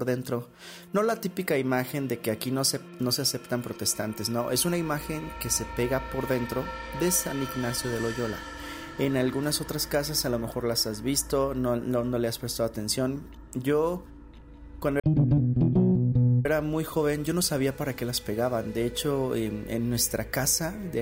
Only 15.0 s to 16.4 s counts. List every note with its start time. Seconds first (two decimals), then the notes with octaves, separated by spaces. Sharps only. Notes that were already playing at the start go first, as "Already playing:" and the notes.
15.06 D#3
15.16 B2 D3
15.31 D3
15.37 B2
15.56 B2 E3
15.75 B2 F#3
15.95 B2
16.15 B2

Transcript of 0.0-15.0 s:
dentro, no la típica imagen de que aquí no se, no se aceptan protestantes, no, es una imagen que se pega por dentro de San Ignacio de Loyola. En algunas otras casas a lo mejor las has visto, no, no, no le has prestado atención. Yo cuando